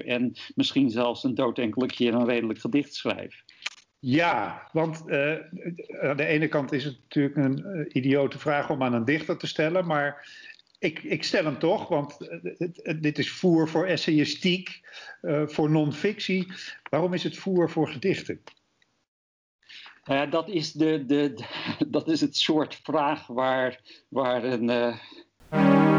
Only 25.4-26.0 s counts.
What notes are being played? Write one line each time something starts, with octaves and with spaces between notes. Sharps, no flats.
D#3 G3 C#4